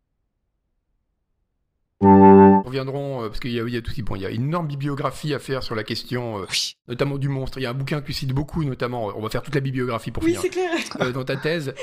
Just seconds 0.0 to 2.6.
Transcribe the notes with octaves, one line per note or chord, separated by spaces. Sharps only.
G2 G4 A5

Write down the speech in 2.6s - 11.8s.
reviendront, euh, parce qu'il y a, il y a tout bon, il y a une énorme bibliographie à faire sur la question, euh, Oui. notamment du monstre. Il y a un bouquin qui cite beaucoup, notamment, euh, on va faire toute la bibliographie pour Oui, finir, c'est clair. euh, dans ta thèse.